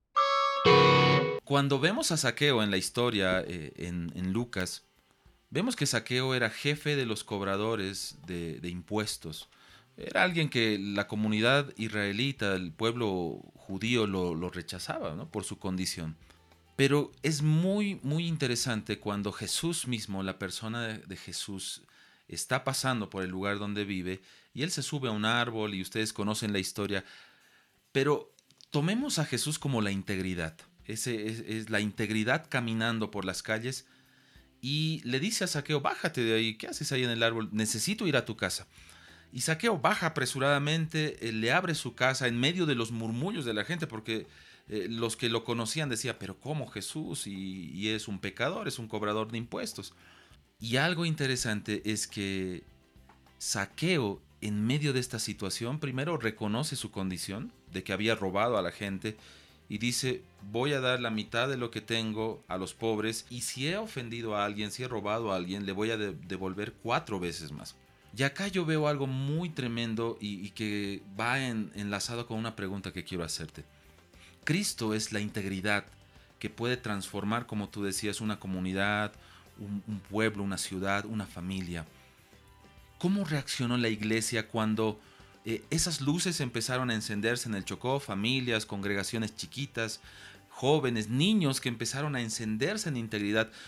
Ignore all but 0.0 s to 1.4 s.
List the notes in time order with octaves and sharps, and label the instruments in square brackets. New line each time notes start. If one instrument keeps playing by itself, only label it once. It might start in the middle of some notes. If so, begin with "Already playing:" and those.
[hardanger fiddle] C#5 [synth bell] D6 E6
[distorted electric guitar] C#3 F3 [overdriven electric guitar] F#4 [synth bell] G#4 A#4 [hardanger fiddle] B4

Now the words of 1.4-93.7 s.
Cuando vemos a saqueo en la historia en, Lucas, vemos que saqueo era jefe de los cobradores de impuestos. Era alguien que la comunidad israelita, el pueblo judío lo, rechazaba por su condición. Pero es muy, muy interesante cuando Jesús mismo, la persona de, Jesús, está pasando por el lugar donde vive, y él se sube a un árbol y ustedes conocen la historia. Pero tomemos a Jesús como la integridad. Ese es, la integridad caminando por las calles y le dice a Saqueo, bájate de ahí, ¿qué haces ahí en el árbol? Necesito ir a tu casa. Y Saqueo baja apresuradamente, eh, le abre su casa en medio de los murmullos de la gente, porque eh, los que lo conocían decían, pero ¿cómo Jesús? Y, y, es un pecador, es un cobrador de impuestos. Y algo interesante es que Saqueo, en medio de esta situación, primero reconoce su condición de que había robado a la gente y dice, voy a dar la mitad de lo que tengo a los pobres y si he ofendido a alguien, si he robado a alguien, le voy a devolver cuatro veces más. Y acá yo veo algo muy tremendo y, que va enlazado con una pregunta que quiero hacerte. Cristo es la integridad que puede transformar, como tú decías, una comunidad, un pueblo, una ciudad, una familia. ¿Cómo reaccionó la iglesia cuando eh, esas luces empezaron a encenderse en el Chocó, familias, congregaciones chiquitas, jóvenes, niños que empezaron a encenderse en integridad.